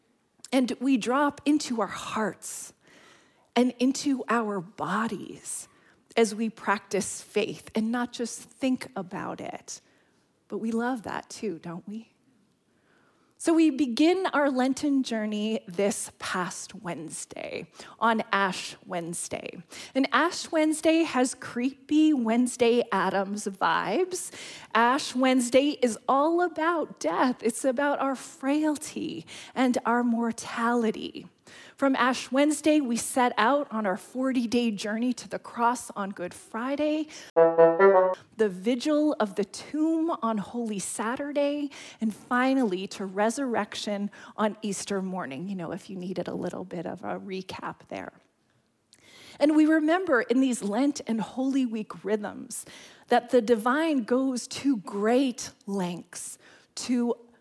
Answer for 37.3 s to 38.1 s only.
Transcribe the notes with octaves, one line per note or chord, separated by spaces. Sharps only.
E3
E3
G3
F#3